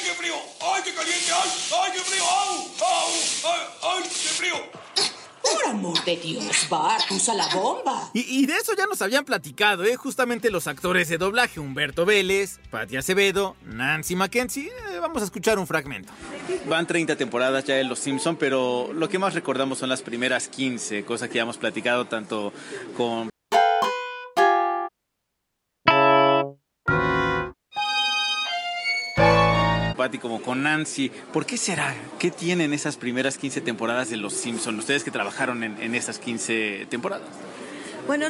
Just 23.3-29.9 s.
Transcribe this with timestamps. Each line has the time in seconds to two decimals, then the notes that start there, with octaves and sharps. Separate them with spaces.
23.52 A4 B4 F5 G5
23.82 B4 C6
24.37 F4 G4 G#5
25.88 C#3 E4 A5
26.88 A1 D#2 C4 C#4 F4 F#4 B4 F6
27.76 G#5 D#6 G6
28.49 F5
28.81 C#7
29.17 A1 B4 D5 G#5 A5 C#6
29.54 D#4 A#5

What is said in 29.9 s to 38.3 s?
Patty como con Nancy. ¿Por qué será? ¿Qué tienen esas primeras 15 temporadas de Los Simpson? Ustedes que trabajaron en, en esas 15 temporadas. Bueno,